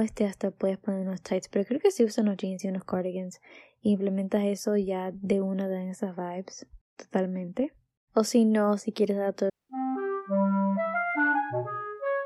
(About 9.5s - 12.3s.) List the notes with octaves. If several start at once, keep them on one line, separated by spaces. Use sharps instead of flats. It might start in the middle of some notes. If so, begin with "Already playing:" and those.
C4
G4
G3
E5
F5
D4
G#5
B2
G#4
C#5